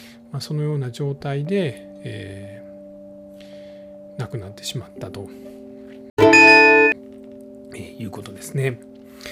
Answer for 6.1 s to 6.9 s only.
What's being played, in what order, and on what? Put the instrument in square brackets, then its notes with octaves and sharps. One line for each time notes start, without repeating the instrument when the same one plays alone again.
[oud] D3 E4 A4
[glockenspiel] A6 D#7
A6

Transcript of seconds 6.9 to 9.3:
えー、いうことですね。